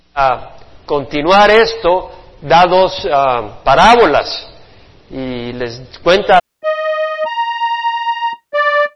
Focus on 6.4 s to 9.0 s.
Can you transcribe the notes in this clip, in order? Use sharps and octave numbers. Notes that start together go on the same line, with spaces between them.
D#5
A#5
D5